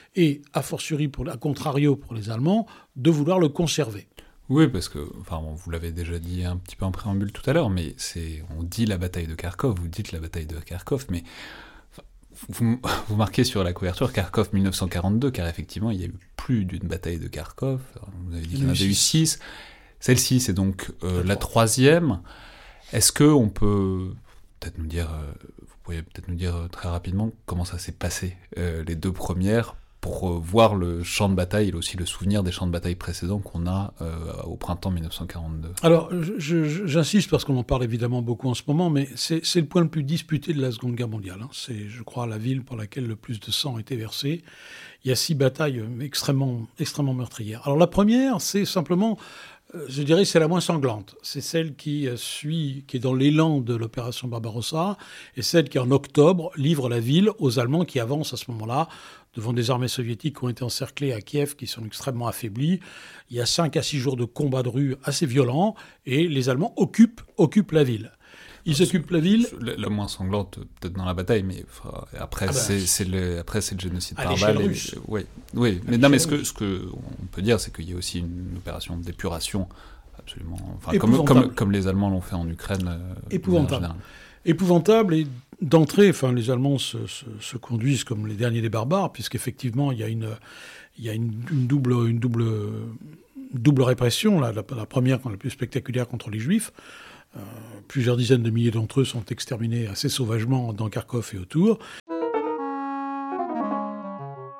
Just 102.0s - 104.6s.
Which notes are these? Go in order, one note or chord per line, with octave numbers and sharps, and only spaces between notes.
E4 B4
A#4
D4 A4
D#4 A#4
C#4
F#4
C4 F4
B3 D#4
A#3
C#4
G#3
C#4
G3
C#3
C3